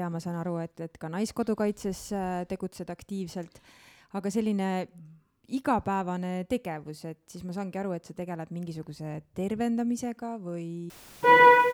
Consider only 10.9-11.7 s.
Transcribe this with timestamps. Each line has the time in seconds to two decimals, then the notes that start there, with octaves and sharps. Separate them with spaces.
11.24 B4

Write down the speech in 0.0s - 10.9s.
ja ma saan aru, et, et ka Naiskodukaitses äh, tegutsed aktiivselt. aga selline igapäevane tegevus, et siis ma saangi aru, et sa tegeled mingisuguse tervendamisega või